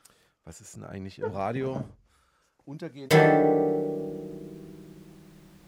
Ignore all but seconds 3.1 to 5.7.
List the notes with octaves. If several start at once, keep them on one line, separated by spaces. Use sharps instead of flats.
D#3 E3 F#3 G3 D4 A4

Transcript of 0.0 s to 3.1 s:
Was ist denn eigentlich im Radio? Untergehen